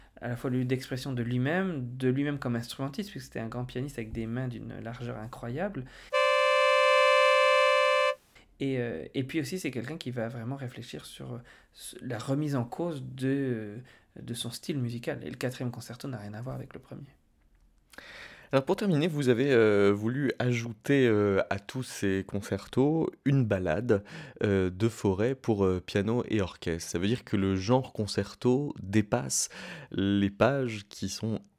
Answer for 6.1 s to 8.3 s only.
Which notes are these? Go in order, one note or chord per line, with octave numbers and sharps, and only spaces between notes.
C5 D5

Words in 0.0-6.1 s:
à la fois le lieu d'expression de lui-même, de lui-même comme instrumentiste, puisque c'était un grand pianiste avec des mains d'une largeur incroyable,